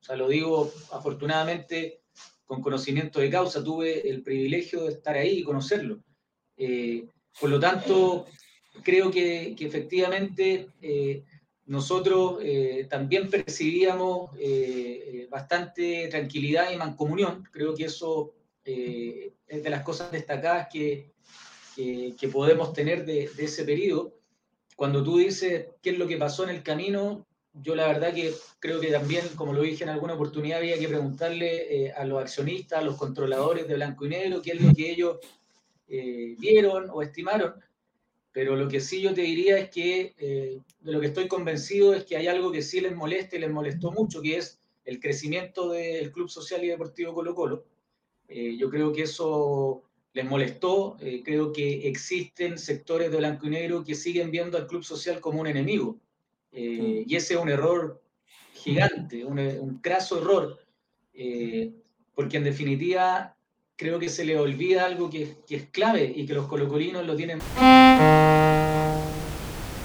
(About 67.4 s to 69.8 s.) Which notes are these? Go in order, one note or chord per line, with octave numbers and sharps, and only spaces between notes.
C4
D#3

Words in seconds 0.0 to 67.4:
O sea, lo digo afortunadamente con conocimiento de causa, tuve el privilegio de estar ahí y conocerlo. por lo tanto, creo que, que efectivamente nosotros eh, también percibíamos eh, eh, bastante tranquilidad y mancomunión. Creo que eso es de las cosas destacadas que, que, podemos tener de, ese periodo. Cuando tú dices qué es lo que pasó en el camino, yo la verdad que creo que también, como lo dije en alguna oportunidad, había que preguntarle a los accionistas, a los controladores de Blanco y Negro, qué es lo que ellos vieron o estimaron pero lo que sí yo te diría es que eh, de lo que estoy convencido es que hay algo que sí les molesta y les molestó mucho, que es el crecimiento del Club Social y Deportivo Colo Colo. Eh, yo creo que eso les molestó, eh, creo que existen sectores de blanco y negro que siguen viendo al Club Social como un enemigo. Y ese es un error gigante, un, un craso error, porque en definitiva creo que se le olvida algo que, es clave y que los colocolinos lo tienen